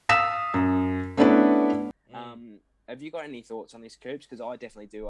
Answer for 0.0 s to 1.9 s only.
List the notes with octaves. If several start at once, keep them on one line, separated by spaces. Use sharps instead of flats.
F5 D#6 E6 B6 E7
F#2
A3 B3 C#4 D4 E4 B4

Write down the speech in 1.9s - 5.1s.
Mm. Um, have you got any thoughts on this, Coops? Because I definitely do.